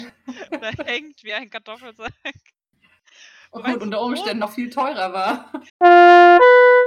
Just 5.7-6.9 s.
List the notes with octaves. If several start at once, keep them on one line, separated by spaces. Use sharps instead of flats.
F4
B4